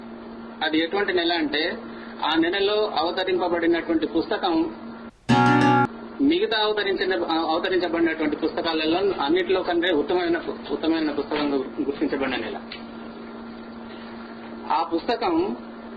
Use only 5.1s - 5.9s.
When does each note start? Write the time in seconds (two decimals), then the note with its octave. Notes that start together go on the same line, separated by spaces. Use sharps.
5.29 B2 F#3 B3 C#4
5.46 D4
5.61 C#4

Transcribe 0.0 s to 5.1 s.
అది ఎటువంటి నెల అంటే ఆ నెలలో అవతరింపబడినటువంటి పుస్తకం